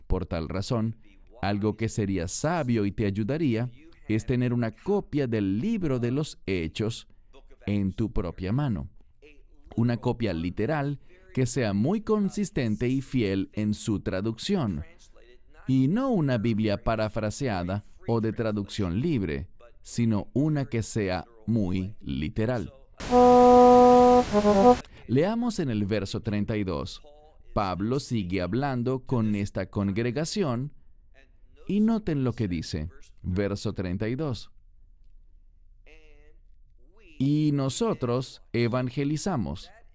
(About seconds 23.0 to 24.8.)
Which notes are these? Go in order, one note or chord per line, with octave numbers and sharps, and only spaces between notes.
B3
G#3
G#3
G3
B3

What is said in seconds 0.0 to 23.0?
Por tal razón, algo que sería sabio y te ayudaría es tener una copia del libro de los hechos en tu propia mano. Una copia literal que sea muy consistente y fiel en su traducción. Y no una Biblia parafraseada o de traducción libre, sino una que sea muy literal.